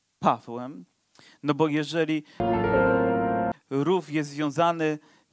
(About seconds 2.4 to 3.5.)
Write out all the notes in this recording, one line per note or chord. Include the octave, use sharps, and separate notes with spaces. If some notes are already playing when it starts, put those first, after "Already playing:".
Already playing: A1 A2 F#3 A#3 C#4 F4 F5
A4
A#4
C4 C5